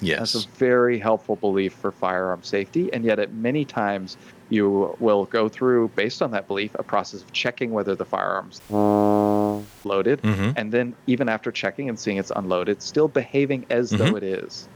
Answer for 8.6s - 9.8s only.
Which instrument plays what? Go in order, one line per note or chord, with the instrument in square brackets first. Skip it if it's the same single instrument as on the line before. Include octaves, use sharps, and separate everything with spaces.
[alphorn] G#2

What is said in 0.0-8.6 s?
Yes. That's a very helpful belief for firearm safety. And yet, at many times, you will go through, based on that belief, a process of checking whether the firearm's